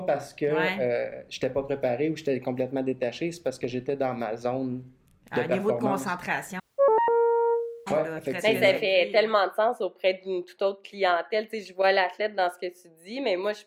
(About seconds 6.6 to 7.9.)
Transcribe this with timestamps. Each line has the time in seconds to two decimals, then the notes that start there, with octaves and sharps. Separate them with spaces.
6.78 C#5
6.88 A4
6.98 A#5
7.08 A#4